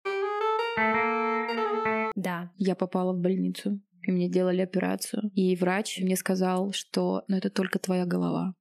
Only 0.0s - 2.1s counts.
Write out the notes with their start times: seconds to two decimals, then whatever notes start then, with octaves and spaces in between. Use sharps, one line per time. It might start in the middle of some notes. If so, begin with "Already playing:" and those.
0.05 G4
0.23 G#4
0.41 A4
0.59 A#4
0.77 A3 A4
0.94 A#3
1.49 A#4
1.57 A4
1.65 G#4
1.73 A4
1.85 A3